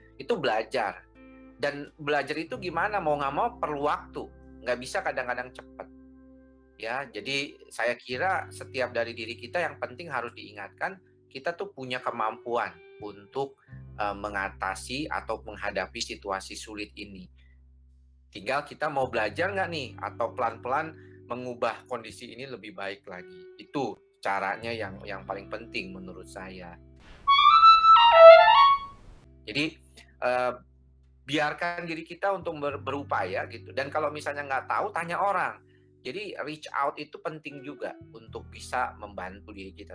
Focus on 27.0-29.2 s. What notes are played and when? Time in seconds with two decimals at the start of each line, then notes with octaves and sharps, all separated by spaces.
27.27 C#6
27.38 D6
27.50 E6
27.61 E6
27.79 E6
27.96 A#5
28.12 E5
28.30 F5
28.38 A5
28.47 A#5
28.55 C#6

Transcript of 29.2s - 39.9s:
Jadi eh, biarkan diri kita untuk ber, berupaya gitu. Dan kalau misalnya nggak tahu, tanya orang. Jadi reach out itu penting juga untuk bisa membantu diri kita.